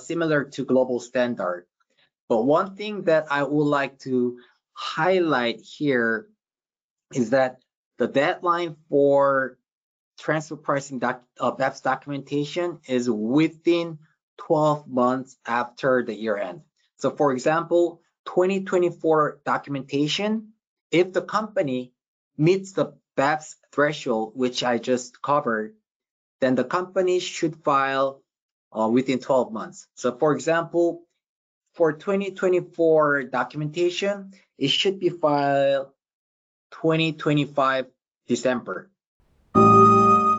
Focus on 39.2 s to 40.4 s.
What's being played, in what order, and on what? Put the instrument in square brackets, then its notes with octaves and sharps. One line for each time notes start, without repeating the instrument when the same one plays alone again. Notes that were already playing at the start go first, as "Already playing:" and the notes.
[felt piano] A1 G3 [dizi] D#6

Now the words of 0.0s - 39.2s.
similar to global standard. But one thing that I would like to highlight here is that the deadline for transfer pricing doc, uh, BEPS documentation is within 12 months after the year end. So for example, 2024 documentation, if the company meets the BEPS threshold, which I just covered, then the company should file uh, within 12 months. So for example, for 2024 documentation, it should be filed 2025 December,